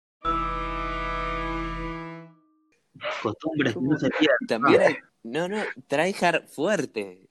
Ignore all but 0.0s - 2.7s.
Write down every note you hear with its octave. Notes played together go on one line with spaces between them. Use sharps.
F1 E3 D#4 D6 E6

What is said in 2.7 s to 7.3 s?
Costumbres que no se pierden. También hay... No, no, tryhard fuerte.